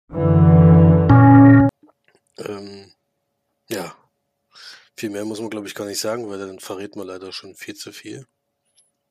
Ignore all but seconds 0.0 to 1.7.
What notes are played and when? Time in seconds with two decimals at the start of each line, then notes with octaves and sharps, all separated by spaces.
0.12 F#2 D3 E3
1.10 A#2 C#4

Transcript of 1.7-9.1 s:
Ähm, ja, viel mehr muss man, glaube ich, gar nicht sagen, weil dann verrät man leider schon viel zu viel.